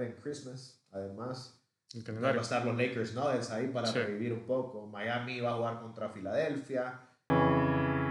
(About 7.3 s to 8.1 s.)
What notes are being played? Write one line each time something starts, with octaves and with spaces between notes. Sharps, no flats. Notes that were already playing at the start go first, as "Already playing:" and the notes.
Already playing: F2 C#3 E3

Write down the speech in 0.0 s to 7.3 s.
en Christmas. Además, van a estar los Lakers Nuggets ahí para Sí. revivir un poco. Miami va a jugar contra Filadelfia.